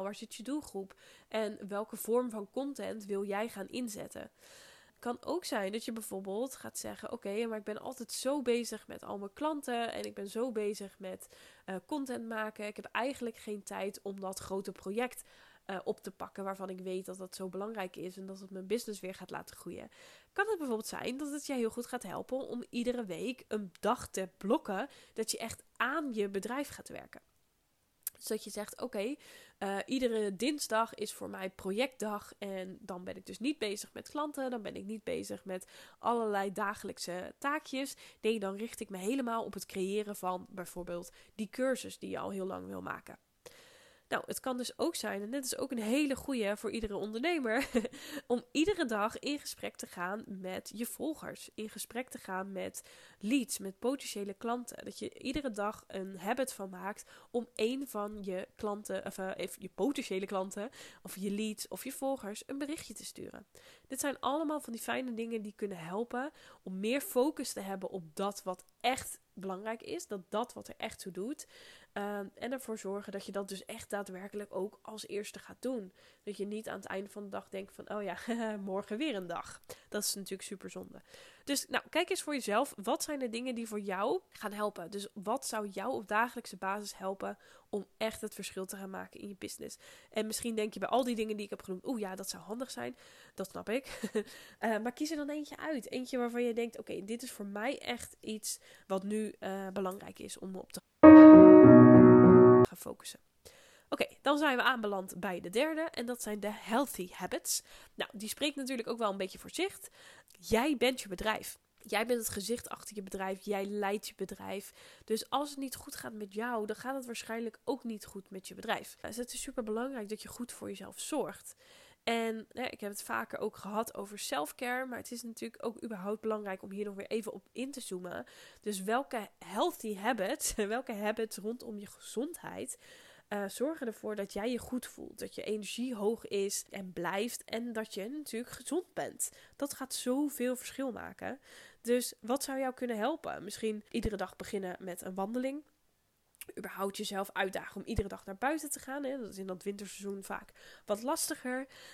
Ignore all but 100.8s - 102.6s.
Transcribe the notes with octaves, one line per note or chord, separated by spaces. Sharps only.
D#4 C#5
F#3
B2
F#3
F#3